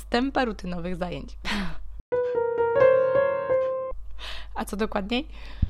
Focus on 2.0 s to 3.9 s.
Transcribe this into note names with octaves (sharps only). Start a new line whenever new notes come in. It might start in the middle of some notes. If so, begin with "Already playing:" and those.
B4
A#4
A#4
C#5
C5
C#5
C5